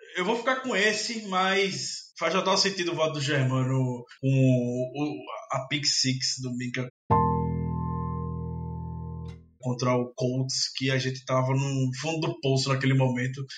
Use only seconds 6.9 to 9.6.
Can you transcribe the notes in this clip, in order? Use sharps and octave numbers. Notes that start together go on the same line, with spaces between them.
E1 A#4 A5 C6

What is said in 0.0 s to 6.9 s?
eu vou ficar com esse, mas faz total sentido o voto do Germano com o, a pick six do Minka